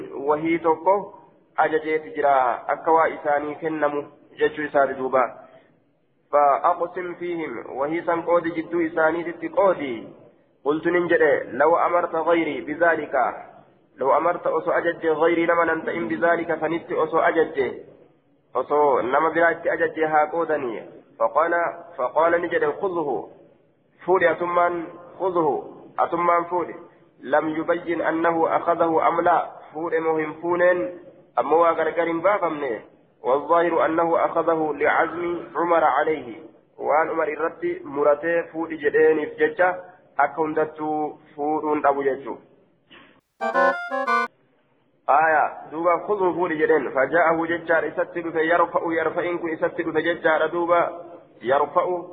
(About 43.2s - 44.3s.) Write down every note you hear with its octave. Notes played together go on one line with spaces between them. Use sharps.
A3 A#3 G5
F#3 C4 F4 B4
F5
C4 C#5
A#3 B4 C6 D6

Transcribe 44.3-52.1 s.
آية. دوبا خذوا فولي جدين. فجاءه ججار إستر فيرفع يرفع إن كن إستر فججار دوبا يرفع